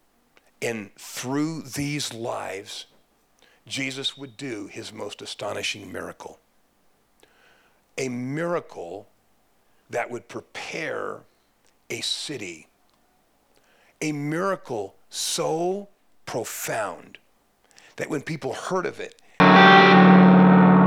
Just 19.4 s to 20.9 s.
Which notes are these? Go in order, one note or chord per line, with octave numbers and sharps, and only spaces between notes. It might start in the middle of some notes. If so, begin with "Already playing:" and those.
Already playing: F#2 D3 F#3
G4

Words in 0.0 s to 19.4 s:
and through these lives, Jesus would do his most astonishing miracle a miracle that would prepare a city. A miracle so profound that when people heard of it,